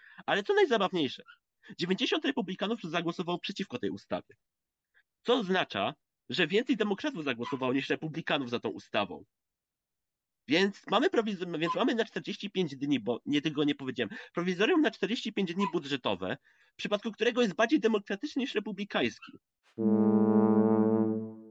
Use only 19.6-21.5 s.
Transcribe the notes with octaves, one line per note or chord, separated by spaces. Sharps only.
A2 G#3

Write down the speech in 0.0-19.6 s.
ale co najzabawniejsze, 90 republikanów zagłosowało przeciwko tej ustawie. Co oznacza, że więcej demokratów zagłosowało niż republikanów za tą ustawą. Więc mamy, prowiz- więc mamy na 45 dni, bo nie tego nie powiedziałem, prowizorium na 45 dni budżetowe, w przypadku którego jest bardziej demokratyczny niż republikański.